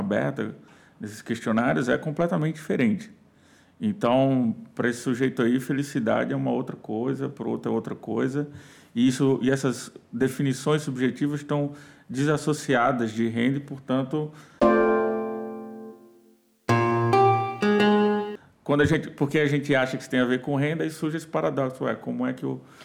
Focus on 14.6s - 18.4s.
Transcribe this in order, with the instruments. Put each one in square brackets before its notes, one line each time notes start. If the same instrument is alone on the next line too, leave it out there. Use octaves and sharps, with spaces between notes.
[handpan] A3 C4 F4 C5 D5
[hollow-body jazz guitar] A#2
G4
G#3
G#3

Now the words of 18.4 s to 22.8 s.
quando a gente, porque a gente acha que isso tem a ver com renda, aí surge esse paradoxo, é como é que o